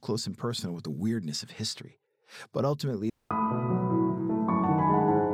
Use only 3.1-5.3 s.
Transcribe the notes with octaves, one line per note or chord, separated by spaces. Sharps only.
A3 B5 D#6
B2
F#3
A2
E3
A3
F#2 A5 C#6
D#3 F#5 A5
G#5 B5
G#3 F#5 A5
G#2 F#5 A5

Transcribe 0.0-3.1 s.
close and personal with the weirdness of history. But ultimately,